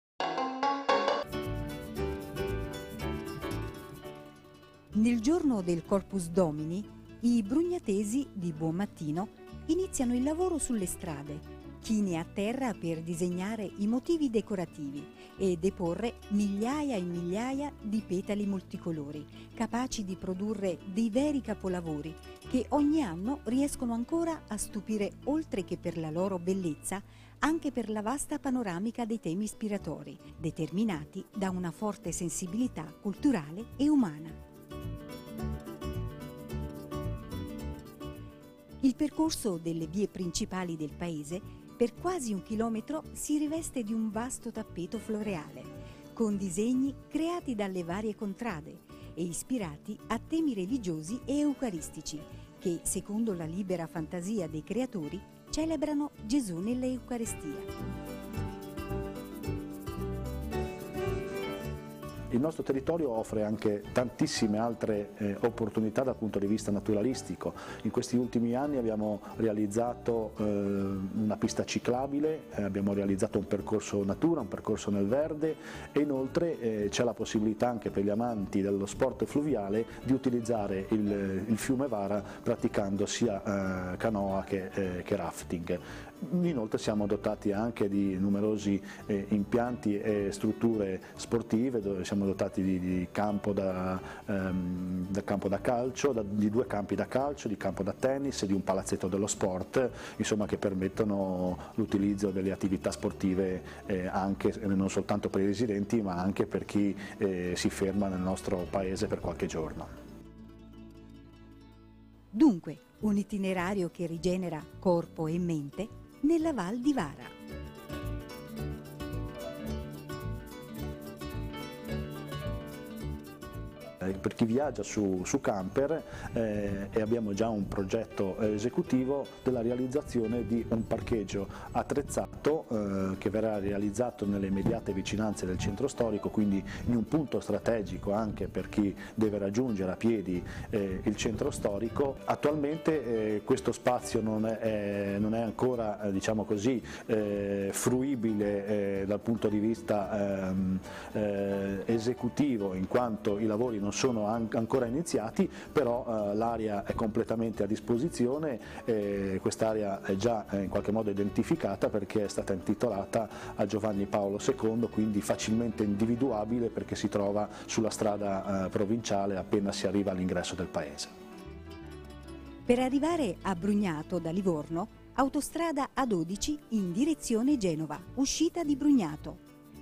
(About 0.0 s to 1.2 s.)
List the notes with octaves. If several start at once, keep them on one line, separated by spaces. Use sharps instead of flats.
E3 F#3
C4
C#4
F#3 G#3 C#5
D5